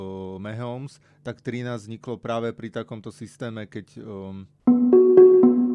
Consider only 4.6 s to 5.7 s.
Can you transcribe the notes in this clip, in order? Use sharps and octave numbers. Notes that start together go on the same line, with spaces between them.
B3
F#4
F#4
B3